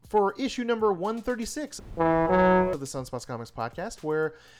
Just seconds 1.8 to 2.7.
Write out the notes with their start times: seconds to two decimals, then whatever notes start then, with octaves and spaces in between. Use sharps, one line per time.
1.99 E3
2.29 F#3